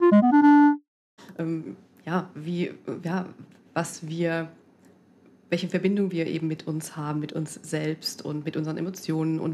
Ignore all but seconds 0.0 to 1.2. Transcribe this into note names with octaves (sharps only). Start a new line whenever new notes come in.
F4
G#3
B3
D4
D4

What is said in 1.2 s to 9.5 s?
ähm, ja, wie, ja, was wir, welche Verbindung wir eben mit uns haben, mit uns selbst und mit unseren Emotionen und